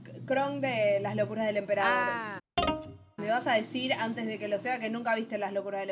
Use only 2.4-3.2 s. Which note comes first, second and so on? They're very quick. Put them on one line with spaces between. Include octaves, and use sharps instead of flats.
F4 D#5 D#4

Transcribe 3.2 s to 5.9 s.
Me vas a decir antes de que lo sea que nunca viste Las locuras del